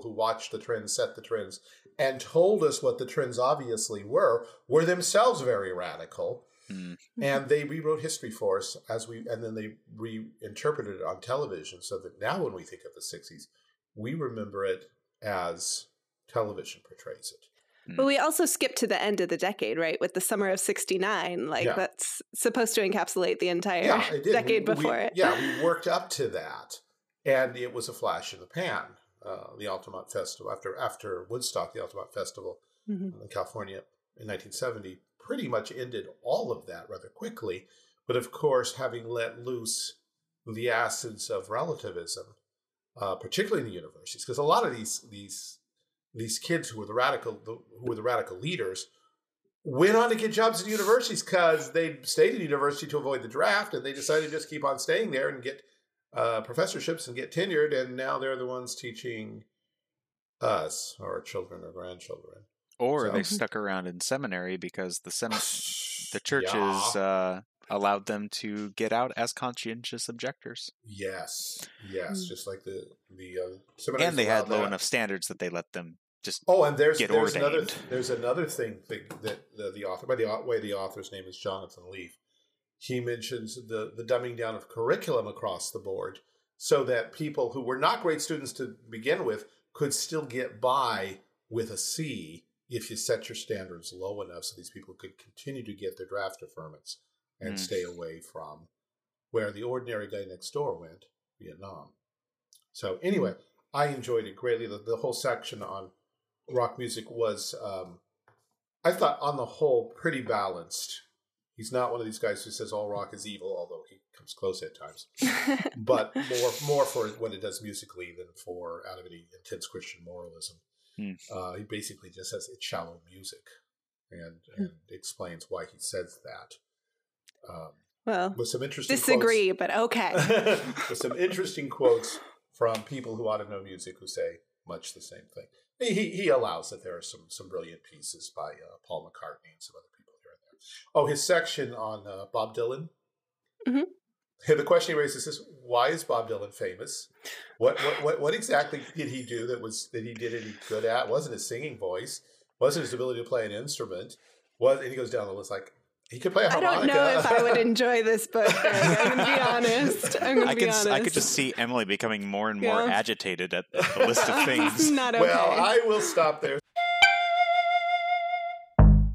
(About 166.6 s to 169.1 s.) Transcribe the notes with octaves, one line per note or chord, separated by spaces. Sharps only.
F5
G5 D7
G#1 G#2